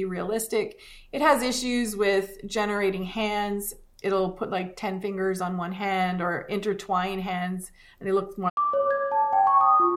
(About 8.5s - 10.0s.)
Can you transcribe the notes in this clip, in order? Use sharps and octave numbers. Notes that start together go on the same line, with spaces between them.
D6
C#5
G#6
A5
G5
C#6
D#6
F4